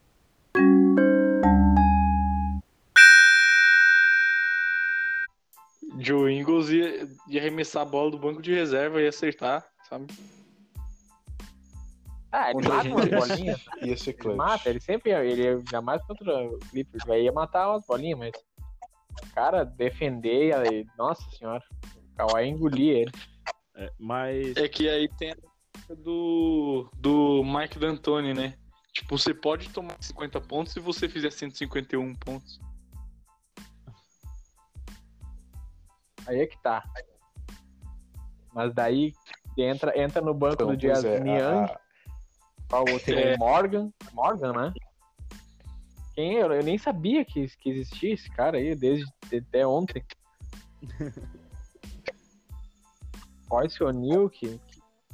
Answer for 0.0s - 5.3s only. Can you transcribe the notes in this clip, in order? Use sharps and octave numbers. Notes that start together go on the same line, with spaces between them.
G3 C#4 F#4 G#6
D#4 C5
D2 G3 D4 A5
G#5
F#6 G6 A#6 D7 E7